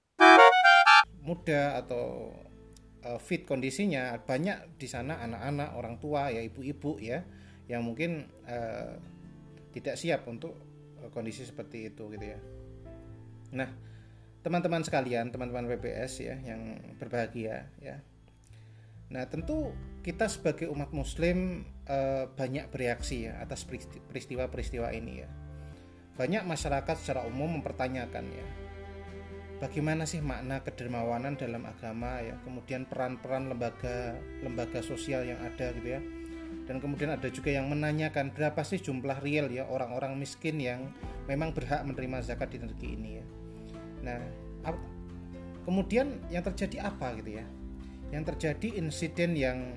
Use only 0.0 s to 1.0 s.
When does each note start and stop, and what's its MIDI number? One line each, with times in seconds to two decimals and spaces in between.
0.21 0.36 64
0.21 0.36 66
0.21 0.36 80
0.21 0.36 86
0.21 0.36 91
0.38 0.48 70
0.38 0.48 73
0.38 0.48 77
0.38 0.48 78
0.51 0.61 78
0.64 0.81 77
0.64 0.81 79
0.64 0.81 91
0.86 0.99 80
0.86 0.99 81
0.86 0.99 86
0.86 0.99 88
0.86 0.99 89
0.86 0.99 91